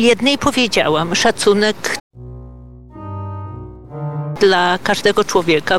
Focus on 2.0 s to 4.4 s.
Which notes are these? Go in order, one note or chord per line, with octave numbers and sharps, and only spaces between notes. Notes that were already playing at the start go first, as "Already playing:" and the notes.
B1
G2 D#4
B1
D3 D#3